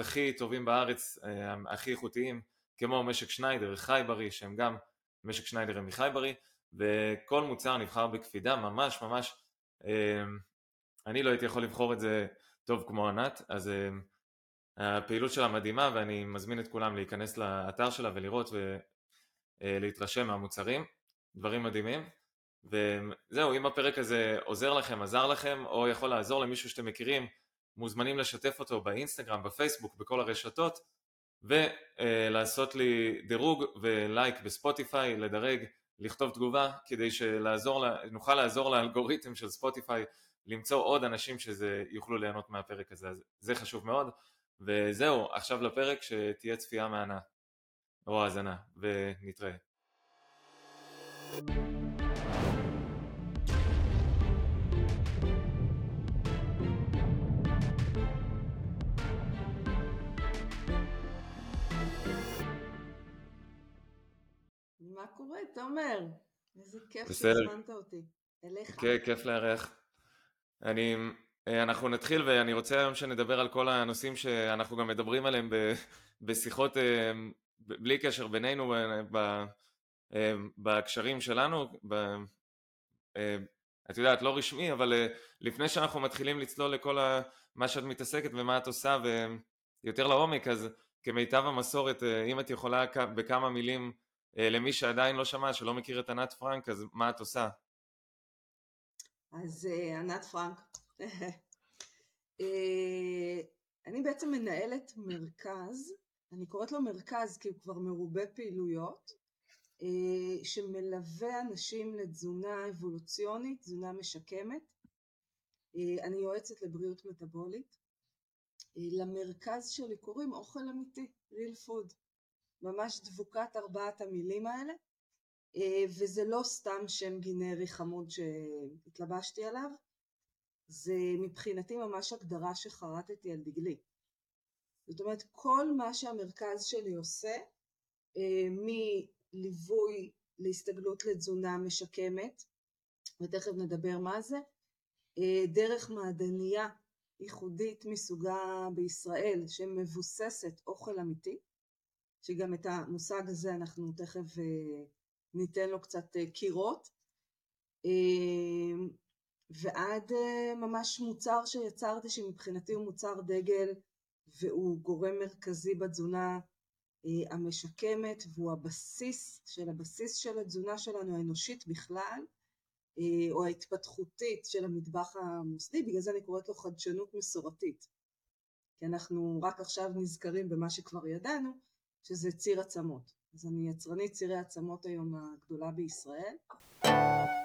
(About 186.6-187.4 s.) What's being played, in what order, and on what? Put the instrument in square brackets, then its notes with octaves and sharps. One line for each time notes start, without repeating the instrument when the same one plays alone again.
[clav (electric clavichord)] D2 A2 [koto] D4 B4 G5 [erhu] F#5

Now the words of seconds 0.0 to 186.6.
הכי טובים בארץ, אה, הכי איכותיים, כמו משק שניידר, חייברי, שהם גם משק שניידר הם מחייברי, וכל מוצר נבחר בקפידה, ממש ממש, אה, אני לא הייתי יכול לבחור את זה טוב כמו ענת, אז אה, הפעילות שלה מדהימה ואני מזמין את כולם להיכנס לאתר שלה ולראות ולהתרשם מהמוצרים, דברים מדהימים. וזהו, אם הפרק הזה עוזר לכם, עזר לכם, או יכול לעזור למישהו שאתם מכירים, מוזמנים לשתף אותו באינסטגרם, בפייסבוק, בכל הרשתות, ולעשות לי דירוג ולייק בספוטיפיי, לדרג, לכתוב תגובה, כדי שנוכל לעזור לאלגוריתם של ספוטיפיי למצוא עוד אנשים שזה יוכלו ליהנות מהפרק הזה, אז זה חשוב מאוד. וזהו, עכשיו לפרק שתהיה צפייה מהנה, או האזנה, ונתראה. מה קורה, תומר? איזה כיף שהזמנת אותי. אליך. כן, כיף לארח. אני, אה, אנחנו נתחיל ואני רוצה היום שנדבר על כל הנושאים שאנחנו גם מדברים עליהם בשיחות אה, בלי קשר בינינו אה, בהקשרים שלנו, את יודעת, לא רשמי, אבל לפני שאנחנו מתחילים לצלול לכל מה שאת מתעסקת ומה את עושה ויותר לעומק, אז כמיטב המסורת, אם את יכולה בכמה מילים למי שעדיין לא שמע, שלא מכיר את ענת פרנק, אז מה את עושה? אז ענת פרנק, אה, אני בעצם מנהלת מרכז, אני קוראת לו מרכז כי הוא כבר מרובה פעילויות, אה, שמלווה אנשים לתזונה אבולוציונית, תזונה משקמת. אה, אני יועצת לבריאות מטבולית. למרכז שלי קוראים אוכל אמיתי, real food. ממש דבוקת ארבעת המילים האלה, וזה לא סתם שם גנרי חמוד שהתלבשתי עליו, זה מבחינתי ממש הגדרה שחרטתי על דגלי. זאת אומרת כל מה שהמרכז שלי עושה אה, מליווי להסתגלות לתזונה משקמת ותכף נדבר מה זה אה, דרך מעדניה ייחודית מסוגה בישראל שמבוססת אוכל אמיתי שגם את המושג הזה אנחנו תכף אה, ניתן לו קצת קירות. ועד אה, ממש מוצר שיצרתי שמבחינתי הוא מוצר דגל והוא גורם מרכזי בתזונה אה, המשקמת והוא הבסיס של הבסיס של התזונה שלנו האנושית בכלל אה, או ההתפתחותית של המטבח המוסדי, בגלל זה אני קוראת לו חדשנות מסורתית. כי אנחנו רק עכשיו נזכרים במה שכבר ידענו שזה ציר עצמות. אז אני יצרנית צירי עצמות היום הגדולה בישראל,